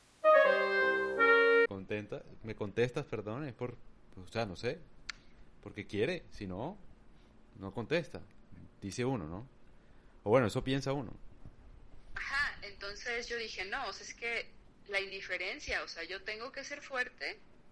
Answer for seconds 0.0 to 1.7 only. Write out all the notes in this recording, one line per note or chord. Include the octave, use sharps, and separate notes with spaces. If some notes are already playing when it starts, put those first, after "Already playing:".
D#5
C#5
G3 C5
C2
C#4 A#4